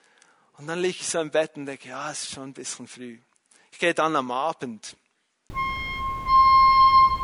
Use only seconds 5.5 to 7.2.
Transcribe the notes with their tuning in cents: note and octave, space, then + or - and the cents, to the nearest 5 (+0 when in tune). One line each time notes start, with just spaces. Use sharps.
C6 +35
C6 +25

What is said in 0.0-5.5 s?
und dann liege ich so im Bett und denke, ja, es ist schon ein bisschen früh. Ich gehe dann am Abend.